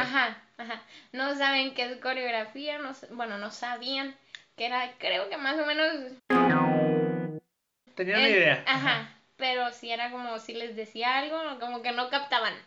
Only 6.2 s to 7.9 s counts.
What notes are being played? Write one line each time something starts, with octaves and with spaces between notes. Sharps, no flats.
F3 B3 C4 G#4
D#3